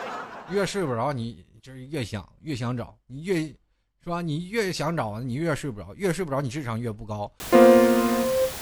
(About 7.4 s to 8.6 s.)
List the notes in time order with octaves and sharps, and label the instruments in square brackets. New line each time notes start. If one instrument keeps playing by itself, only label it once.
[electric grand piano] A#3 B3 F4 [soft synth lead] C5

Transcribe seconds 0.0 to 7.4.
越睡不着，你就是越想越想找，你越是吧？你越想找，你越睡不着，越睡不着，你智商越不高。